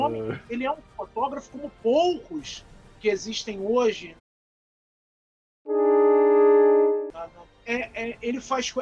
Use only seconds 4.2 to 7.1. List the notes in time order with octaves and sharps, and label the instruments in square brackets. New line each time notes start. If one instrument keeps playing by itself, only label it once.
[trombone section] D4 D#4 G#4